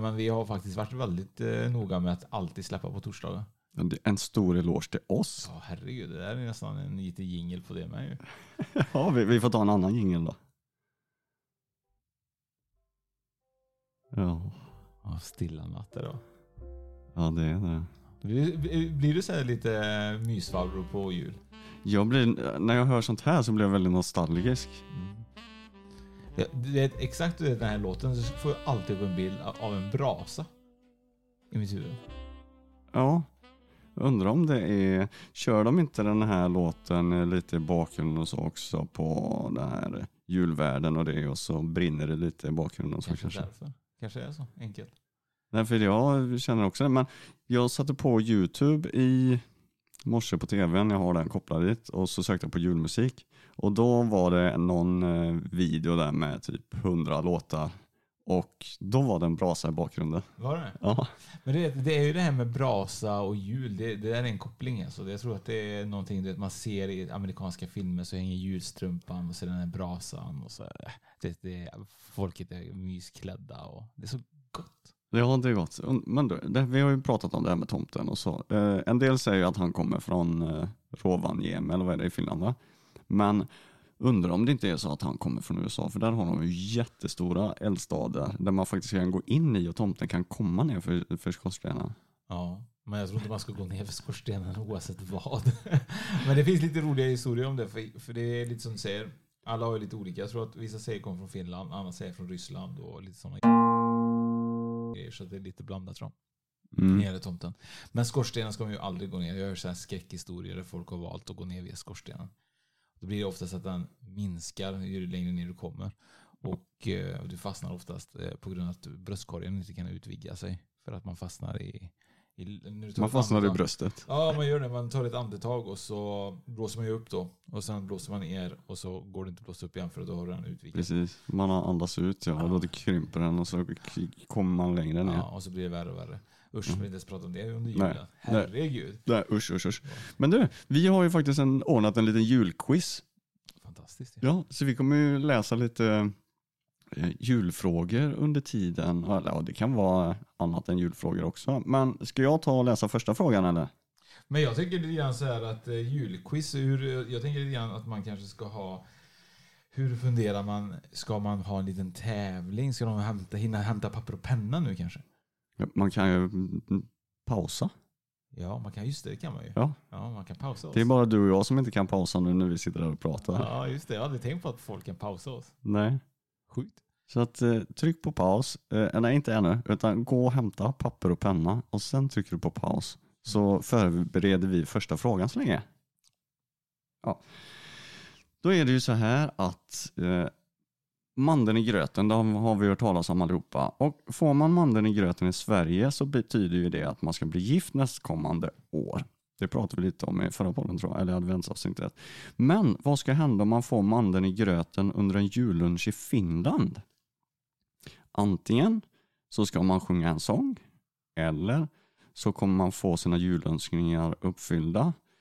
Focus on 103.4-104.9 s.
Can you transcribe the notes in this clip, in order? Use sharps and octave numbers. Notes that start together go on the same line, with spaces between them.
A#2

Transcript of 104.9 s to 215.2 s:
grejer. Så det är lite blandat tror jag. Mm. Nere tomten. Men skorstenen ska man ju aldrig gå ner. Jag hör så här skräckhistorier där folk har valt att gå ner via skorstenen. Då blir det oftast att den minskar ju längre ner du kommer. Och eh, du fastnar oftast eh, på grund av att bröstkorgen inte kan utvidga sig. För att man fastnar i, I, Man fastnar i bröstet. Ja, man gör det. Man tar ett andetag och så blåser man ju upp då. Och sen blåser man ner och så går det inte att blåsa upp igen för då har den utvikit. Precis. Man andas ut ja, och då krymper den och så kommer man längre ner. Ja, och så blir det värre och värre. Usch, vi vill inte ens prata om det under Mm. Julen. Nej. Herregud. Nej, usch, usch, usch. Men du, vi har ju faktiskt en, ordnat en liten julquiz. Fantastiskt. Ja, så vi kommer ju läsa lite eh, julfrågor under tiden. Ja, det kan vara annat än julfrågor också. Men ska jag ta och läsa första frågan eller? Men jag tänker lite grann så här att eh, julquiz, hur, jag tänker lite grann att man kanske ska ha hur funderar man? Ska man ha en liten tävling? Ska de hämta, hinna hämta papper och penna nu kanske? Man kan ju mm, pausa. Ja, man kan, just det, det kan man ju. Ja. Ja, man kan pausa oss. Det är bara du och jag som inte kan pausa nu när vi sitter där och pratar. Ja, just det. Jag hade tänkt på att folk kan pausa oss. Nej. Sjukt. Så att eh, tryck på paus. Eh, nej, inte ännu. Utan gå och hämta papper och penna och sen trycker du på paus. Så förbereder vi första frågan så länge. Ja. Då är det ju så här att eh, mandeln i gröten, det har vi hört talas om allihopa. Och får man mandeln i gröten i Sverige så betyder ju det att man ska bli gift nästkommande år. Det pratade vi lite om i förra podden tror jag, eller adventsavsnittet. Men vad ska hända om man får mandeln i gröten under en jullunch i Finland? Antingen så ska man sjunga en sång eller så kommer man få sina julönskningar uppfyllda.